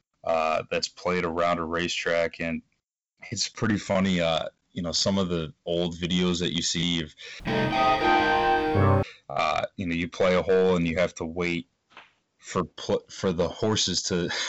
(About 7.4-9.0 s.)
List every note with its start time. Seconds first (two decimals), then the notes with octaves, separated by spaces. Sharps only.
7.47 C3 G3 A3 D#4
7.72 C5 E5 G5 D#6
8.01 D#4 F4 A#4 D#5 G5 A5
8.75 G2 C3 A4 C#5 C#6